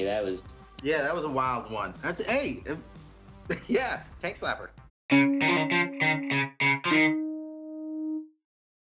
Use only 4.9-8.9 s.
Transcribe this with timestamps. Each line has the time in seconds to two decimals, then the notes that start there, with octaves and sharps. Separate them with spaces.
5.11 C#3 C#4
5.42 D#3
5.48 F3
5.56 D#3
5.71 F3
6.01 D#3
6.31 C#3
6.61 C#3
6.85 F3
6.91 D#3 D#4